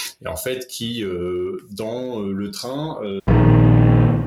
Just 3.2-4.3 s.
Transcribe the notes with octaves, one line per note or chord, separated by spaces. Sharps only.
A#1 D#3